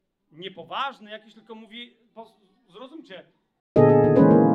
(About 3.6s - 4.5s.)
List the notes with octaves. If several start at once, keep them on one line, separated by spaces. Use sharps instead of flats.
A#2 D3 B3 G#4 A4 D#5
G#4
D#3
E3 G#3 A#3 C#4 B4 C5
A#3